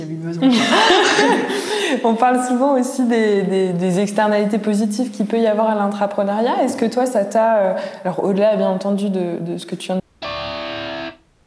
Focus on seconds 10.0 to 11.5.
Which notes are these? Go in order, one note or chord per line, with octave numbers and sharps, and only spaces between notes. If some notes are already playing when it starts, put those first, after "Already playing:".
E4 D5